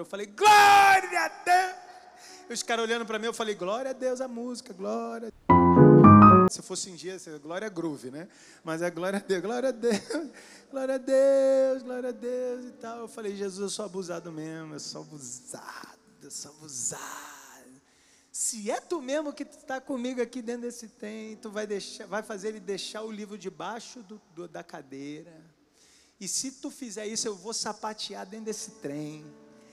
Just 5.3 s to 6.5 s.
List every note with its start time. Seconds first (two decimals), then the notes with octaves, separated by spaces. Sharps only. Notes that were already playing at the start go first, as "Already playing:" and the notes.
5.49 F2 B5
5.76 D3 F3 G#3 B3
6.04 G#2 D6
6.22 D#6
6.31 F#3